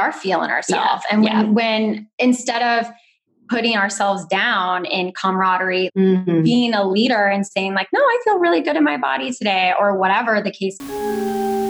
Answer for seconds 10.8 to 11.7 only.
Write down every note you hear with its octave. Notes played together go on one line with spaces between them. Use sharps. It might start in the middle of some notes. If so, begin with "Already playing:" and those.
Already playing: C#4
G#4 G#5
A3
G4 G5
A3 G4 G5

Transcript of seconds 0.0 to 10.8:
are feeling ourselves yeah, and when, yeah. when instead of putting ourselves down in camaraderie mm-hmm. being a leader and saying like no i feel really good in my body today or whatever the case